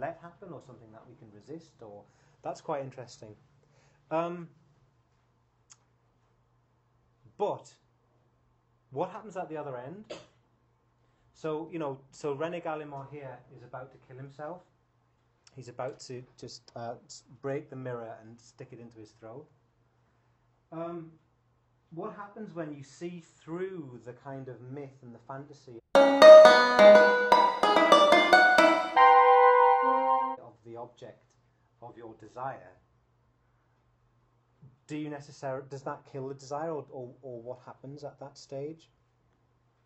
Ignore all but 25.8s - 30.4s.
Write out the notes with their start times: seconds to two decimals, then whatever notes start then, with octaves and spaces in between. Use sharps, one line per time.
25.95 C#4
26.22 D#5
26.45 B3
26.79 G#3
26.95 B4
27.32 B5
27.63 G#4
27.76 E4
27.92 D5
28.12 F4
28.33 F#5
28.58 E4
28.96 B4 G5 A#5 C6
29.83 C4